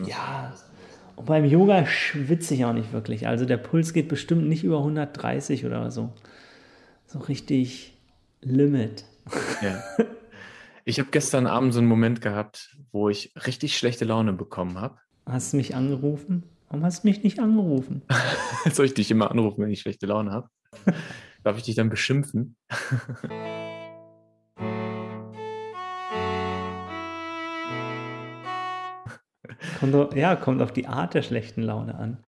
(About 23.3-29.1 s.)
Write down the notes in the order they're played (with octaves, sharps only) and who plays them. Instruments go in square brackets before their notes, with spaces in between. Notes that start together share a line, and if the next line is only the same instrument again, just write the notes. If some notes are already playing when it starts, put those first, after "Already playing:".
Already playing: [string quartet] A2 E3 A3
E4
A2 F#3 A3
A4
F#4
F#2 F#3 A3
E4
B2 A3
F#4